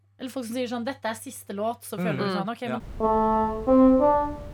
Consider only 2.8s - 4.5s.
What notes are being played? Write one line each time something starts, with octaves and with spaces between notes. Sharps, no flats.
A3
C4
D4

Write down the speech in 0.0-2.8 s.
Eller folk som sier sånn 'Dette er siste låt', så føler du sånn 'Ok, men